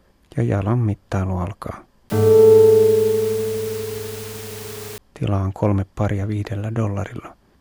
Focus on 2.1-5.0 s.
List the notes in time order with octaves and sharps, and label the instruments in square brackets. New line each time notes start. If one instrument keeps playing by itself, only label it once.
[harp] G#2 A3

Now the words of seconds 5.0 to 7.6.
Tilaan kolme paria viidellä dollarilla.